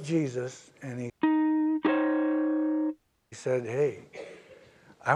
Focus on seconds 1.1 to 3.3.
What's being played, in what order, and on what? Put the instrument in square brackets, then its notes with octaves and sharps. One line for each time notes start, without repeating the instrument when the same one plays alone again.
[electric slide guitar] D#4
D#4 G4 G#4 C5 C#5